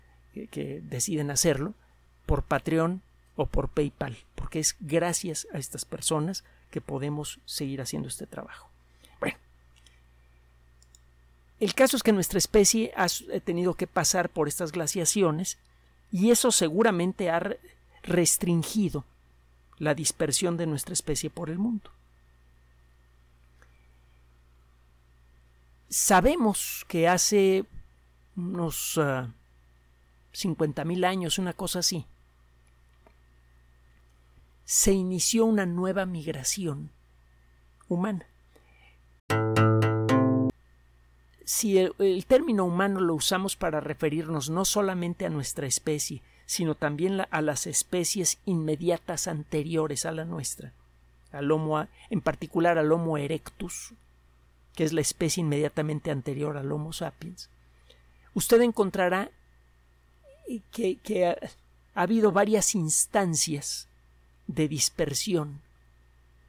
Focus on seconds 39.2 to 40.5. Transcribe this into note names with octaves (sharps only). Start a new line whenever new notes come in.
A2
A2
A2
C3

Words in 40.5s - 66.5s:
Si el, término humano lo usamos para referirnos no solamente a nuestra especie, sino también a las especies inmediatas anteriores a la nuestra, al homo, en particular al Homo erectus, que es la especie inmediatamente anterior al Homo sapiens, usted encontrará que, ha habido varias instancias de dispersión